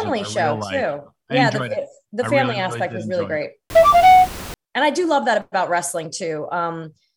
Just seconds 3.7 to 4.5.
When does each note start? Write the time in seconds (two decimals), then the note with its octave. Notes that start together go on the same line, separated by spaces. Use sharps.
3.75 E5
3.84 D6
3.93 F5
4.03 F#5